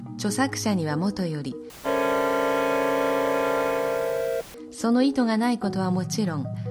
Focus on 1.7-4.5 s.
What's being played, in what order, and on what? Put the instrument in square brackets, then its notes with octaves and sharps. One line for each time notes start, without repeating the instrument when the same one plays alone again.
[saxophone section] D3 G3 C#4 [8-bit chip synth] A#4 C5 E5